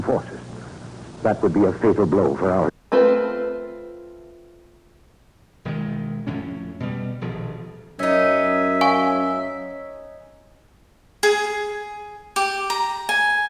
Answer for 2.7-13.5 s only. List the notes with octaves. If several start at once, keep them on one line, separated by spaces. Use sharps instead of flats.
A3 C4 F4 B4
E1 D#3 G#3
F2 A2 C#4
B2 G3
D#1 A#1 B2 F3
F#2 C#4 D#4 E5
F5 G#5 C#6
G#4
G4
A#5
G#5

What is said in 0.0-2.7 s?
forces. That would be a fatal blow for our